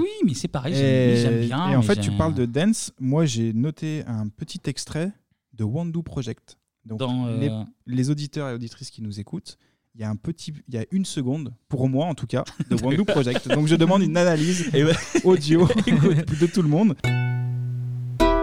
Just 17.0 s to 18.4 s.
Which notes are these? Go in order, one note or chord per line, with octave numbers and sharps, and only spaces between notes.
B2 F#5 A5
D#1 E4 G4 B4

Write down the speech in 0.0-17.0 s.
Et oui, mais c'est pareil, Et, j'aime bien. et en fait, tu parles de dance. Moi, j'ai noté un petit extrait de Wandu Project. Donc, Dans, euh, les, les auditeurs et auditrices qui nous écoutent, il y a un petit, il y a une seconde, pour moi en tout cas, de Wandu Project. Donc, je demande une analyse audio de tout le monde.